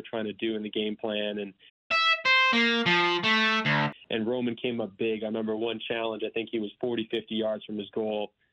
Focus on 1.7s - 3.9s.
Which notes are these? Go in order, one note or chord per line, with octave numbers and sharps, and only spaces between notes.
E5
C5
A#3
F3
A3
D2